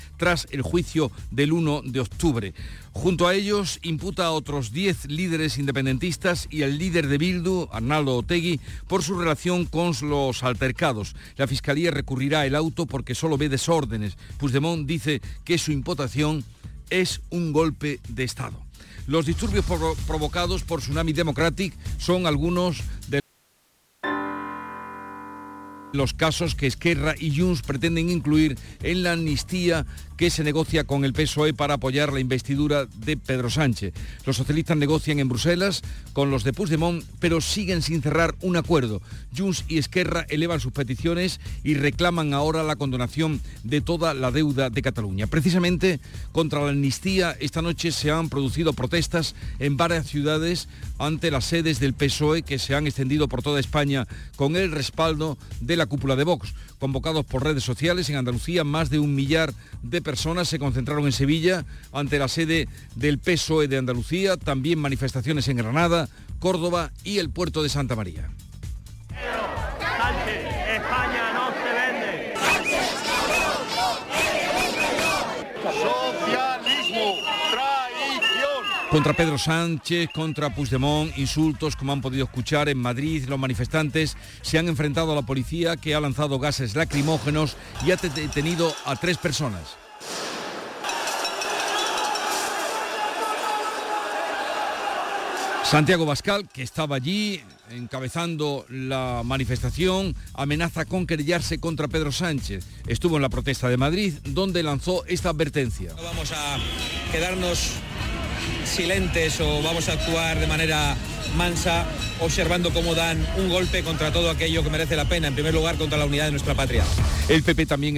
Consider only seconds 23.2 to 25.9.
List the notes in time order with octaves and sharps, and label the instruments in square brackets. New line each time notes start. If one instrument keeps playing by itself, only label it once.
[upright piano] F1 D4 G4 C6 A6